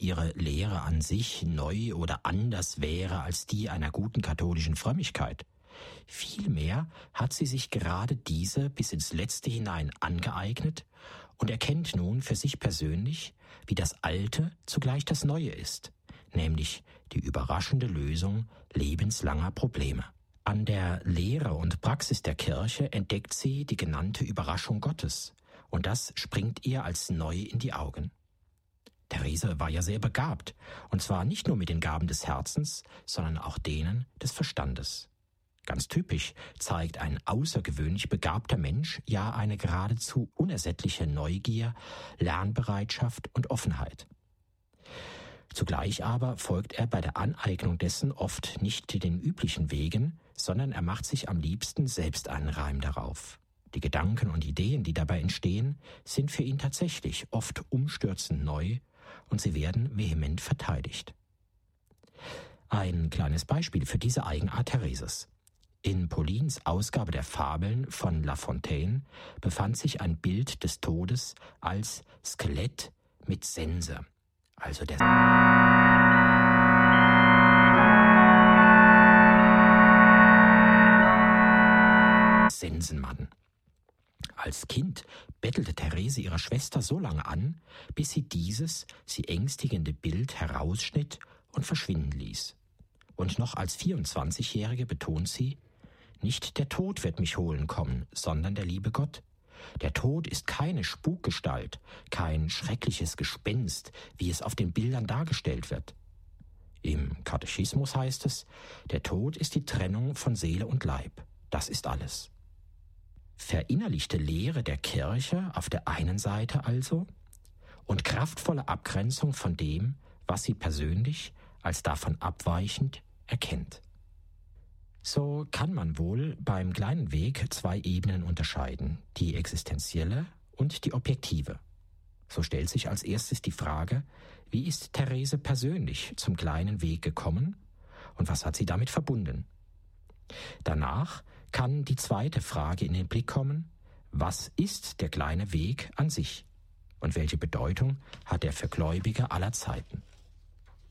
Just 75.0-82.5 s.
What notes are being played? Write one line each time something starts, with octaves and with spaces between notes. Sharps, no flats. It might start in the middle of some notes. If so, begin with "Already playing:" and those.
Already playing: A#2 F#3 B3 A#5
B5
C6
B2 F#3 A3 G#5
F#5
A5
A#5
B2 F#3 A3 B5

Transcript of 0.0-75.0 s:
ihre Lehre an sich neu oder anders wäre als die einer guten katholischen Frömmigkeit. Vielmehr hat sie sich gerade diese bis ins Letzte hinein angeeignet und erkennt nun für sich persönlich, wie das Alte zugleich das Neue ist, nämlich die überraschende Lösung lebenslanger Probleme. An der Lehre und Praxis der Kirche entdeckt sie die genannte Überraschung Gottes, und das springt ihr als neu in die Augen. Therese war ja sehr begabt, und zwar nicht nur mit den Gaben des Herzens, sondern auch denen des Verstandes. Ganz typisch zeigt ein außergewöhnlich begabter Mensch ja eine geradezu unersättliche Neugier, Lernbereitschaft und Offenheit. Zugleich aber folgt er bei der Aneignung dessen oft nicht den üblichen Wegen, sondern er macht sich am liebsten selbst einen Reim darauf. Die Gedanken und Ideen, die dabei entstehen, sind für ihn tatsächlich oft umstürzend neu und sie werden vehement verteidigt. Ein kleines Beispiel für diese Eigenart Thereses. In Paulins Ausgabe der Fabeln von La Fontaine befand sich ein Bild des Todes als Skelett mit Sense, also der